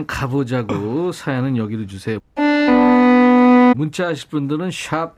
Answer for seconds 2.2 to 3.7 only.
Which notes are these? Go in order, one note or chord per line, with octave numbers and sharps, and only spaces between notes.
D4
B3